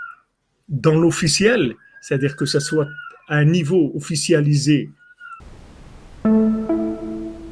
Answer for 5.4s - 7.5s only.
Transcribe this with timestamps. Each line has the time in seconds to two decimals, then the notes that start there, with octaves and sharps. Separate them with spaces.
6.25 A3 A4
6.69 E4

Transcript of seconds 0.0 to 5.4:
dans l'officiel, c'est-à-dire que ça soit à un niveau officialisé,